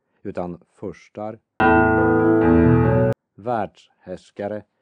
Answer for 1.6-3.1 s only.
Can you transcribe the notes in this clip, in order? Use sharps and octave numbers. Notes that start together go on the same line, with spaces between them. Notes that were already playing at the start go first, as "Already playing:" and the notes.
Already playing: E2 A2
E3
B3
E4
E2
B2
F#3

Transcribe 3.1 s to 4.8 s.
världshärskare